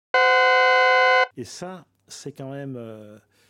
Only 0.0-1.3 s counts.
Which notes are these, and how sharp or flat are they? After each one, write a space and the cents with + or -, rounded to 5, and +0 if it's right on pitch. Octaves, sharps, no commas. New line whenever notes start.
C5 -30 F#5 +0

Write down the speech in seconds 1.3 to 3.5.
Et ça, c'est quand même euh,